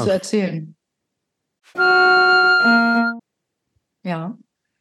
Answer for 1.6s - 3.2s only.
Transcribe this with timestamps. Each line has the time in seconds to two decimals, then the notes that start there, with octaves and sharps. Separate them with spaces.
1.78 F#4 F6
2.61 A#3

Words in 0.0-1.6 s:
zu erzählen.